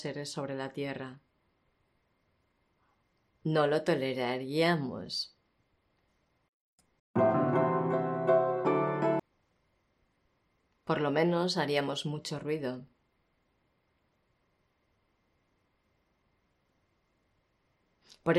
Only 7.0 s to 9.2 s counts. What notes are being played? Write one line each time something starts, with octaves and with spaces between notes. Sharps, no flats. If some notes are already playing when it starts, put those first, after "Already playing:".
A2 C3 F#4 C5 E5
B2 D3
C3 E3 F#4 C5 E5
F#4 C5 E5
F#4 C5 E5
D3 F#3 E4 A4 D5
E4 A4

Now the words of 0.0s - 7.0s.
seres sobre la Tierra. No lo toleraríamos.